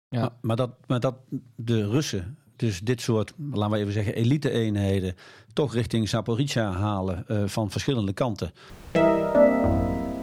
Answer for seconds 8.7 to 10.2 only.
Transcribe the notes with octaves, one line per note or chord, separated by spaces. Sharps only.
E3 G3 A#4 D#5 E5
A#3 C4 D4 E5
A1 F#2 E4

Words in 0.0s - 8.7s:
Ja. Maar, maar, dat, maar dat de Russen dus dit soort, laten we even zeggen, elite-eenheden toch richting Zaporizhia halen uh, van verschillende kanten.